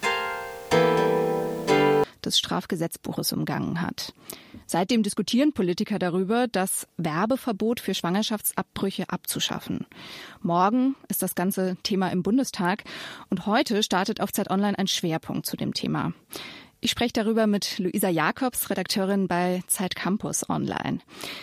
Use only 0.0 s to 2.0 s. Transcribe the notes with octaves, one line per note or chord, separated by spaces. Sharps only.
G4 A#4 C5 F5 G#5 A5
E3 A#3 B3 G4 A4
G3
D3 G3 B3 G4 A4 F5